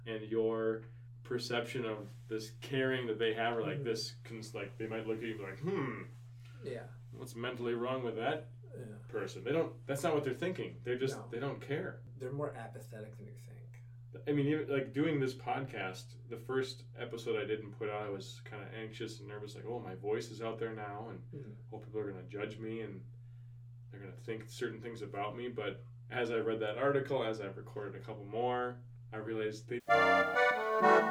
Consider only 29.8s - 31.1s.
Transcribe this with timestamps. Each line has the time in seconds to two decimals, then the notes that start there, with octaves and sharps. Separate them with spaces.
29.89 F#2 D#3 D5 F5
30.35 B4 D5 F#5
30.54 A3
30.81 E3 G3 A3 F#4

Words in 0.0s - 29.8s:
And your perception of this caring that they have, or like Mhm. this, like they might look at you and be like, hmm, Yeah. What's mentally wrong with that Yeah. person? They don't. That's not what they're thinking. They're just. No. They don't care. They're more apathetic than you think. I mean, even, like doing this podcast, the first episode I didn't put out, I was kind of anxious and nervous, like, oh, my voice is out there now, and Mhm. hope people are going to judge me and they're going to think certain things about me. But as I read that article, as I've recorded a couple more, I realized they